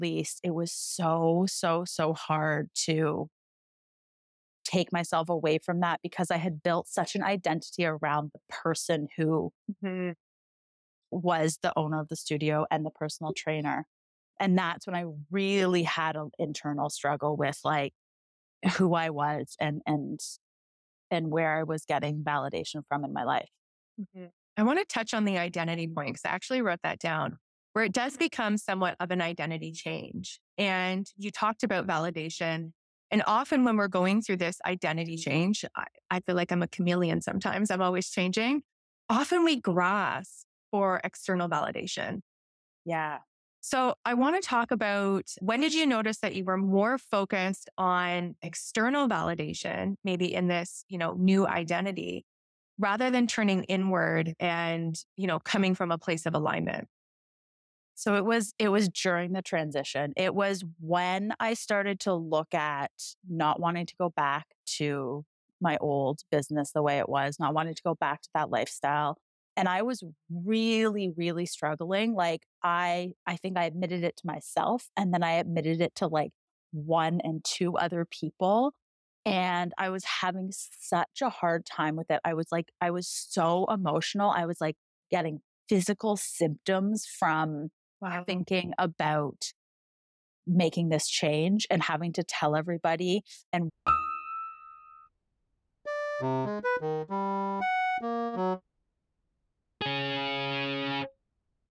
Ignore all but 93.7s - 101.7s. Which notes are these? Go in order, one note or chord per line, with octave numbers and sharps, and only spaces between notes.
D#6 E6
D5
C3
G#3
B4
D#3
G3
F#5
A#3
F#3
C#4 G#4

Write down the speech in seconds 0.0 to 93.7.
least, it was so, so, so hard to take myself away from that because I had built such an identity around the person who mm-hmm was the owner of the studio and the personal trainer. And that's when I really had an internal struggle with like who I was and, and, and where I was getting validation from in my life. Mm-hmm. I want to touch on the identity point because I actually wrote that down where it does become somewhat of an identity change. And you talked about validation. And often when we're going through this identity change, I, I feel like I'm a chameleon sometimes. I'm always changing. Often we grasp for external validation. Yeah. So I want to talk about when did you notice that you were more focused on external validation, maybe in this, you know, new identity rather than turning inward and, you know, coming from a place of alignment? So it was, it was during the transition. It was when I started to look at not wanting to go back to my old business the way it was, not wanting to go back to that lifestyle, and I was really, really struggling. Like I, I think I admitted it to myself and then I admitted it to like one and two other people. And I was having such a hard time with it. I was like, I was so emotional. I was like getting physical symptoms from wow. thinking about making this change and having to tell everybody and